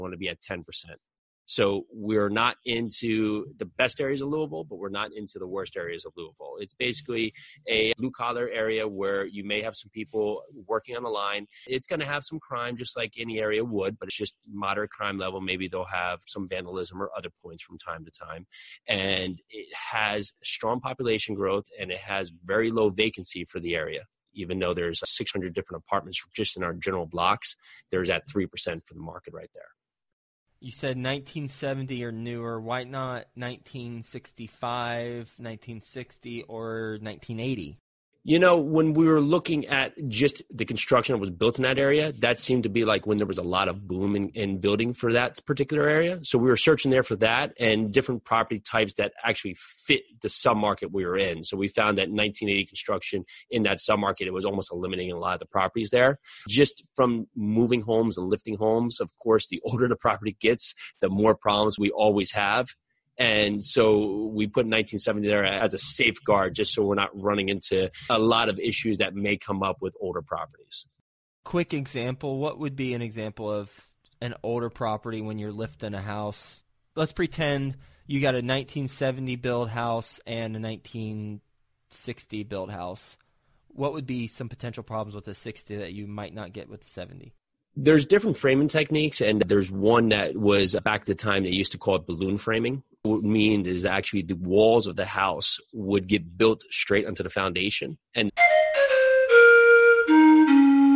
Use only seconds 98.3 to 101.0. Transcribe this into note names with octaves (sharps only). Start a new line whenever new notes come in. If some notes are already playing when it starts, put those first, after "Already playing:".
F5
D#5
C#5
C5
A#4
D#4
C#4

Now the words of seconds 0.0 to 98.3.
want to be at 10%. So we're not into the best areas of Louisville, but we're not into the worst areas of Louisville. It's basically a blue collar area where you may have some people working on the line. It's going to have some crime, just like any area would, but it's just moderate crime level. Maybe they'll have some vandalism or other points from time to time. And it has strong population growth and it has very low vacancy for the area even though there's 600 different apartments just in our general blocks, there's at 3% for the market right there. You said 1970 or newer. Why not 1965, 1960, or 1980? You know, when we were looking at just the construction that was built in that area, that seemed to be like when there was a lot of boom in, in, building for that particular area. So we were searching there for that and different property types that actually fit the submarket we were in. So we found that 1980 construction in that submarket, it was almost eliminating a lot of the properties there. Just from moving homes and lifting homes, of course, the older the property gets, the more problems we always have. And so we put 1970 there as a safeguard just so we're not running into a lot of issues that may come up with older properties. Quick example what would be an example of an older property when you're lifting a house? Let's pretend you got a 1970 build house and a 1960 build house. What would be some potential problems with the 60 that you might not get with the 70? There's different framing techniques, and there's one that was back at the time they used to call it balloon framing. It mean is actually the walls of the house would get built straight onto the foundation, and